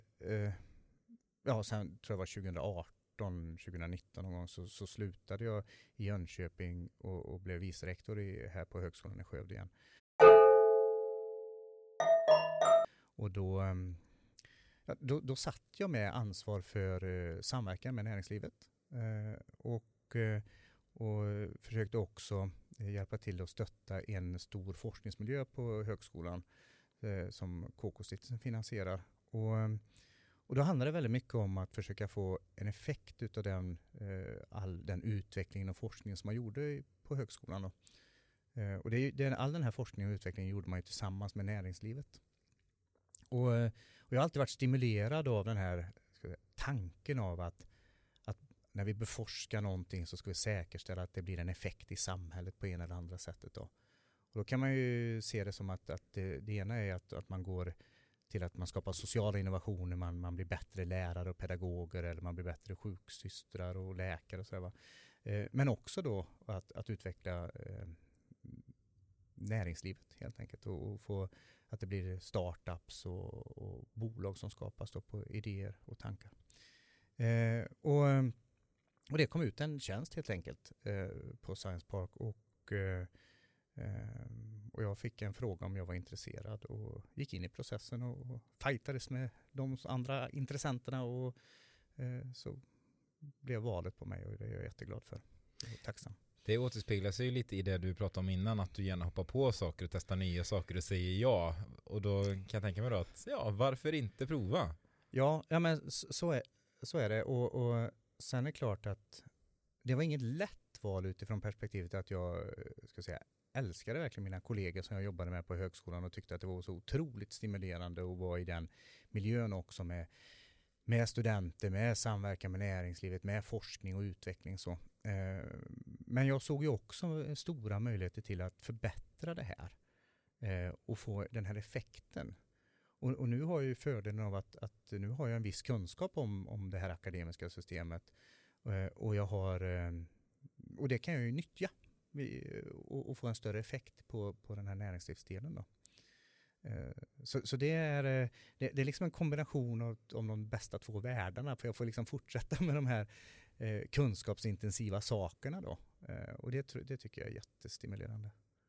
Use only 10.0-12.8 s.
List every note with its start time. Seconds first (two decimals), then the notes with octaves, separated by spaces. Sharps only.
10.20 A4 A#4 C5 E5 G#5
12.00 E5
12.28 D#5 B5
12.61 E5 E6